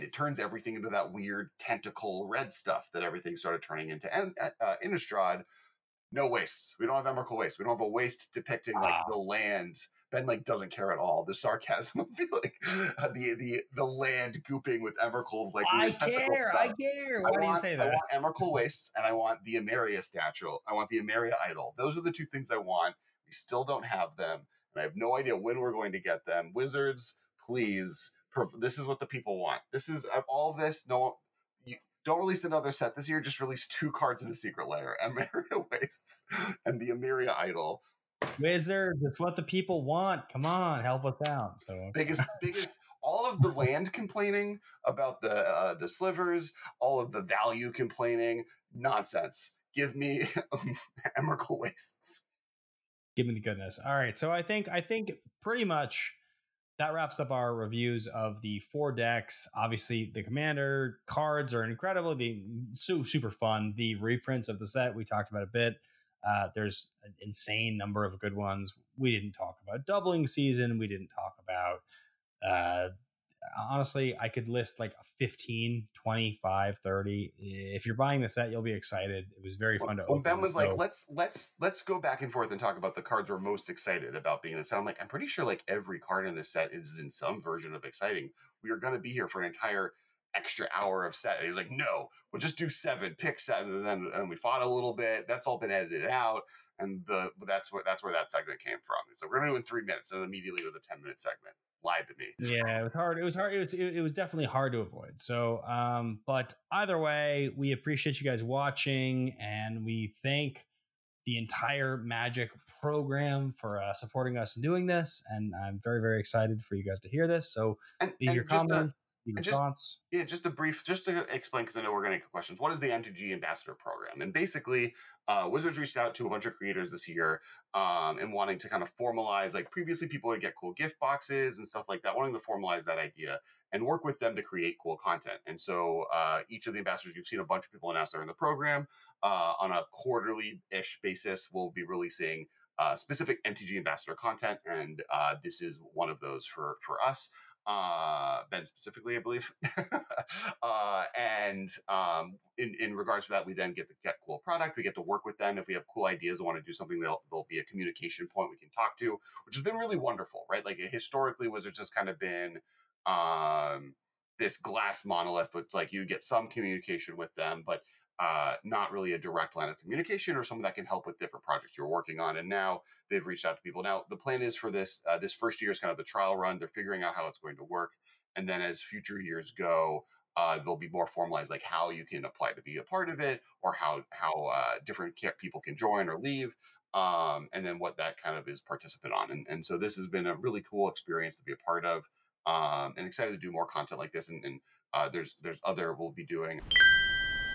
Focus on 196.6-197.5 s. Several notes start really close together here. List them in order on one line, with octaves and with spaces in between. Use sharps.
G7 B6 G6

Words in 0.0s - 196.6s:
It turns everything into that weird tentacle red stuff that everything started turning into. And uh, Innistrad, no wastes. We don't have Emrakul waste. We don't have a waste depicting like Ah. the land. Ben like doesn't care at all. The sarcasm of feeling uh, the the the land gooping with Emrakul's like I care. I care. I Why do you want, say I that? want Emrakul wastes and I want the Emeria statue. I want the Emeria idol. Those are the two things I want. We still don't have them, and I have no idea when we're going to get them. Wizards, please. prov- This is what the people want. This is all of this. No, you don't release another set this year. Just release two cards in the secret layer: Emeria wastes and the Emeria idol. Wizards, it's what the people want. Come on, help us out. So biggest biggest all of the land complaining about the uh, the slivers all of the value complaining nonsense give me Emrakul wastes give me the goodness. All right, so I think I think pretty much that wraps up our reviews of the four decks. Obviously, the commander cards are incredible. The so super fun. The reprints of the set we talked about a bit. Uh, there's an insane number of good ones. We didn't talk about doubling season. We didn't talk about. Uh, honestly, I could list like 15, 25, 30. If you're buying the set, you'll be excited. It was very fun to when open. ben was like let's let's let's go back and forth and talk about the cards we're most excited about being in the set i'm like i'm pretty sure like every card in this set is in some version of exciting we are going to be here for an entire extra hour of set and he was like no we'll just do seven pick seven and then and we fought a little bit that's all been edited out and the that's where that's where that segment came from so we're going to do it in three minutes and immediately it was a 10 minute segment lied to me yeah, it was hard. It was hard. It was it, it was definitely hard to avoid. So, um, but either way, we appreciate you guys watching, and we thank the entire Magic program for uh, supporting us in doing this. And I'm very very excited for you guys to hear this. So and, leave and your comments. Your just- thoughts? Yeah, just a brief, just to explain, because I know we're going to get questions. What is the MTG Ambassador Program? And basically, uh, Wizards reached out to a bunch of creators this year um, and wanting to kind of formalize, like previously people would get cool gift boxes and stuff like that, wanting to formalize that idea and work with them to create cool content. And so uh, each of the ambassadors, you've seen a bunch of people announce they're in the program. Uh, on a quarterly-ish basis, we'll be releasing uh, specific MTG Ambassador content, and uh, this is one of those for for us uh, Ben specifically, I believe. uh, and um, in, in regards to that, we then get the get cool product. We get to work with them. If we have cool ideas and want to do something, they'll, there'll be a communication point we can talk to, which has been really wonderful, right? Like historically, Wizards has kind of been um, this glass monolith with like you get some communication with them, but uh, not really a direct line of communication or someone that can help with different projects you're working on. And now they've reached out to people. Now the plan is for this uh, this first year is kind of the trial run. They're figuring out how it's going to work, and then as future years go, uh, they'll be more formalized, like how you can apply to be a part of it, or how how uh, different people can join or leave. Um, and then what that kind of is participant on. And, and so this has been a really cool experience to be a part of um, and excited to do more content like this. And, and uh, there's there's other we'll be doing.